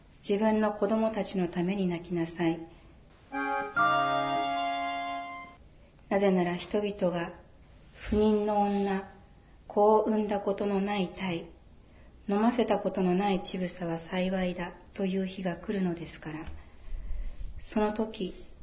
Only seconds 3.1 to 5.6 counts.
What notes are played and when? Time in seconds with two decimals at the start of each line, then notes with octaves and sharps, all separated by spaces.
3.33 C#4 G#4 G5
3.76 C#3 C#4 D#4 F5 D6 F6
4.56 C6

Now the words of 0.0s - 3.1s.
自分の子供たちのために泣きなさい。